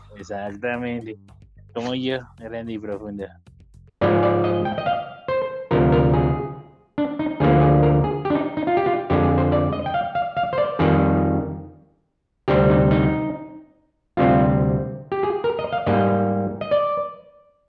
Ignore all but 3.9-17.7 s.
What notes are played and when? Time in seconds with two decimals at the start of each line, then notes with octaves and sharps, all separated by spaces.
4.01 G#2 F3 G#3 D5
4.23 D5
4.44 D#5
4.65 G5
4.78 D#5
4.86 F5
5.28 C5
5.71 D2 C3 F3 A#4
5.92 A#4
6.13 G#4
6.98 D4
7.19 D#4
7.40 D2 D3 F3 A#3 G#4
7.61 G#4
7.83 A#4
8.04 G#4
8.25 G4
8.30 D4
8.35 D#4
8.57 D#4
8.67 F4
8.77 G4
8.86 F4
9.10 F2 D3 G#3 G4
9.23 G#4
9.38 C5
9.52 D5
9.73 D#5
9.86 G5
9.94 F5
10.15 F5
10.37 F5
10.53 C5
10.58 D5
10.79 F2 D#3 G3 G#4
12.48 D2 C3 G3 C4 G4
12.70 D#4
12.91 D#4
14.17 D2 C3 G3 C4 F4
15.12 G4
15.23 G#4
15.44 A#4
15.59 D#5
15.72 F5
15.86 G#2 G3 A#3 D#5
16.61 D#5
16.71 D5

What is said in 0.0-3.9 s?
Exactamente. Como yo, grande y profundo.